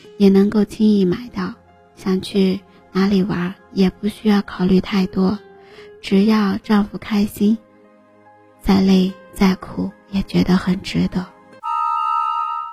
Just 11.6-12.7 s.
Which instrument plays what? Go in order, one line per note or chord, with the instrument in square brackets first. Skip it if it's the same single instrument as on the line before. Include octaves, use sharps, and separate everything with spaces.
[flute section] A5 A#5 D#6 E6